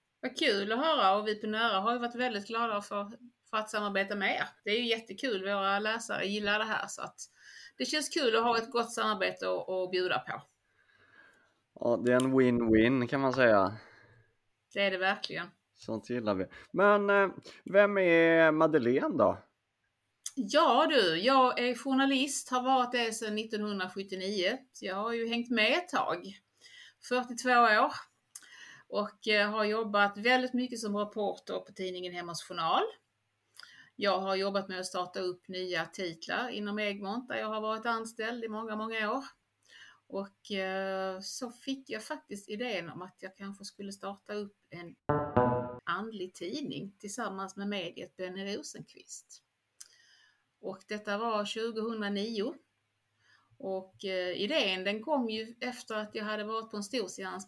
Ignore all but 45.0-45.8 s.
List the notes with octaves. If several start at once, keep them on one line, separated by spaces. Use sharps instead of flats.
D3
B2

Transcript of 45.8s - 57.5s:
andlig tidning tillsammans med mediet Benny Rosenqvist. Och detta var 2009. Och eh, idén den kom ju efter att jag hade varit på en stor seans